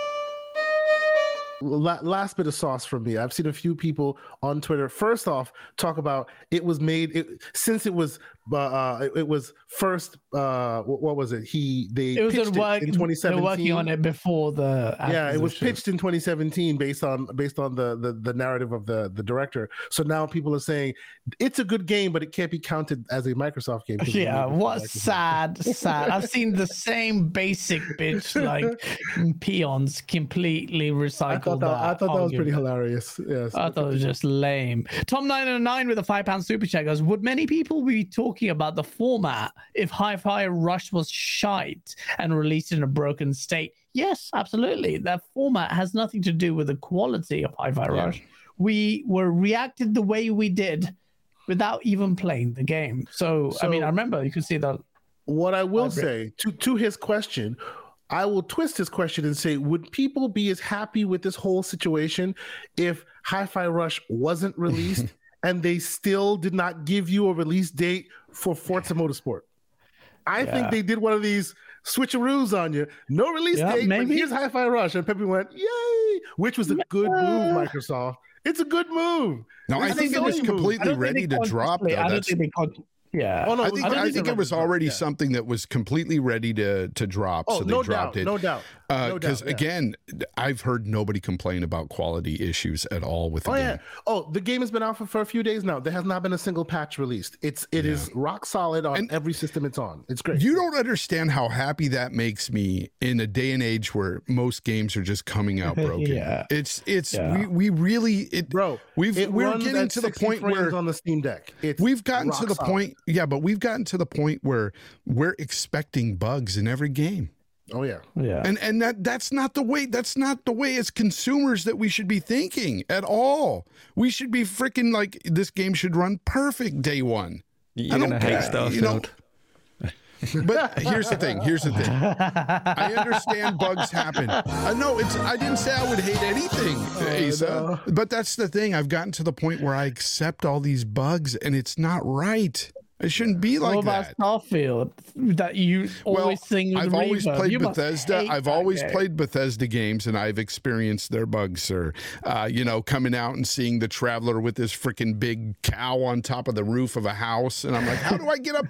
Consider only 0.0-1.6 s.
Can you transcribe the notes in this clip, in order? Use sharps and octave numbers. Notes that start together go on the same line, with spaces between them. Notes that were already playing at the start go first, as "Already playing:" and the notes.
Already playing: D5
D#5
D#5
D5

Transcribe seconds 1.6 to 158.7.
Last bit of sauce from me. I've seen a few people on Twitter. First off, talk about it was made it, since it was uh, uh it, it was first uh what, what was it? He they it was pitched in work. in They're 2017. working on it before the. Yeah, it was pitched in 2017 based on based on the, the the narrative of the the director. So now people are saying it's a good game, but it can't be counted as a Microsoft game. Yeah, what Microsoft. sad, sad. I've seen the same basic bitch like peons completely recycled. I thought that, I thought that was pretty hilarious. Yes. I thought it was just lame. Tom nine oh nine with a five pound super chat goes. Would many people be talking about the format if Hi-Fi Rush was shite and released in a broken state? Yes, absolutely. That format has nothing to do with the quality of Hi-Fi Rush. We were reacted the way we did without even playing the game. So, I mean, I remember you could see that. What I will say to to his question, I will twist his question and say, would people be as happy with this whole situation if Hi-Fi Rush wasn't released and they still did not give you a release date for Forza Motorsport? I Yeah. think they did one of these switcheroos on you. No release Yeah, date, but maybe. here's Hi-Fi Rush, and Pepe went, "Yay!" Which was a good move, Microsoft. It's a good move. No, I think it was completely I don't think ready to drop. consciously- Though. I don't That's, think they con- Yeah. Oh, no, I think I I think think it it was was- already yeah. something that was completely ready to to drop, Oh, so they no dropped doubt, it. no doubt, uh, no Because doubt, yeah. again, I've heard nobody complain about quality issues at all with the Oh game. yeah. Oh, the game has been out for, for a few days now. There has not been a single patch released. It's it is rock solid on And- every system it's on. It's great. You don't understand how happy that makes me in a day and age where most games are just coming out broken. Yeah. It's it's Yeah. we, we really it Bro, we've it we're getting to the point where on the Steam Deck. It's we've gotten to the solid. point yeah, but we've gotten to the point where we're expecting bugs in every game. Oh yeah. Yeah. And and that that's not the way that's not the way as consumers that we should be thinking at all. We should be freaking like this game should run perfect day one. You're I don't gonna hate stuff. Starfield. you know. But here's the thing. Here's the thing. I understand bugs happen. Uh, I know it's. I didn't say I would hate anything, oh, Asa. But that's the thing. I've gotten to the point where I accept all these bugs, and it's not right. It shouldn't be like what about that. Starfield that you always sing with I've always reverb? played You Bethesda. I've always game. played Bethesda games, and I've experienced their bugs, sir. Uh, you know, coming out and seeing the traveler with this freaking big cow on top of the roof of a house, and I'm like, how do I get up